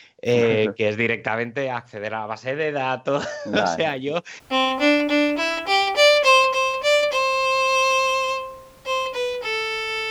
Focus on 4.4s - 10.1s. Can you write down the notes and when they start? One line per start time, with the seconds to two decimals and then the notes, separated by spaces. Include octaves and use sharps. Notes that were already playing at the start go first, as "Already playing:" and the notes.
4.51 C4
4.80 D4
5.09 D4
5.37 E4
5.67 G4
5.96 D5
6.24 C5
6.54 C5
6.83 D5
7.12 C5
8.86 C5
9.14 B4
9.43 A4